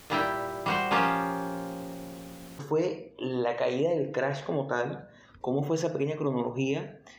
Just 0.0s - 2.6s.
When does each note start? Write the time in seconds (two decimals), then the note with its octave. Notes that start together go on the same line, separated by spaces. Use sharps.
0.10 A#2 G3 E4 G5
0.66 G3 F#4 C5
0.91 F3 A#3 C#4 F4 G4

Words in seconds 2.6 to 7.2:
fue la caída del crash como tal, cómo fue esa pequeña cronología.